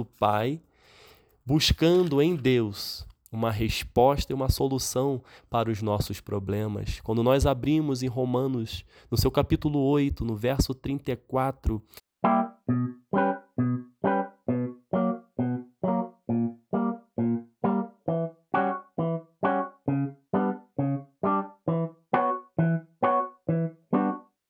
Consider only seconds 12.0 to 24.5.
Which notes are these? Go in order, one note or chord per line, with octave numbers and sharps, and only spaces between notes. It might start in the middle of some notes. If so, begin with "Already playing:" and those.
G3 A#3 E4 G4
B2
G3 C#4 G4 B4
B2
G3 C#4 G4 B4
B2
F#3 A#3
B2
F#3 A#3
A#2
G3 A#3
A#2
G3 A#3
E3
G3 C#4 F#4
E3
G3 C#4 F#4
C#3
G3 B3 D4
C#3
G3 B3 D4
E3
B3 F#4 C#5
E3
B3 F#4 C#5
E3
G3 B3 D4 F#4